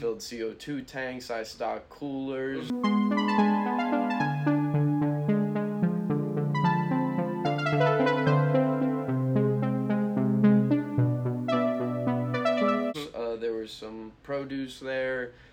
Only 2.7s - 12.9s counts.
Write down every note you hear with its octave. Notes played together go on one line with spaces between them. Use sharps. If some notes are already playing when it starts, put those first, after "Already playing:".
Already playing: B3
G#3 C6
D4
B5
A5
G#3 G#5
B3
F5
D4
A5
D3 G#5
D4
D3
D3
G#3
G#3
F3
D3
D3
B5
F3 A5
C4
F3
D3 F5
F5
E5
D3
B4
A4
C4
B4
B4
D3 C5
C4
C4
C3
G#3
C4
G#3
C3
G#3
D4
B2
B2
E5
B2 D5
B2
B3
B3 D5
E5
G#3 D5
E5